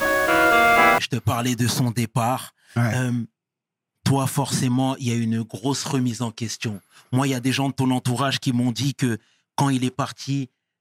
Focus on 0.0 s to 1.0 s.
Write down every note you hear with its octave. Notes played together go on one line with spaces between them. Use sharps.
D#4 F#4 C#5
E3 F5
A#3
E3 G3 B3 E4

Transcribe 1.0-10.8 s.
je te parlais de son départ Ouais. Euh, toi, forcément, il y a une grosse remise en question. Moi, il y a des gens de ton entourage qui m'ont dit que quand il est parti,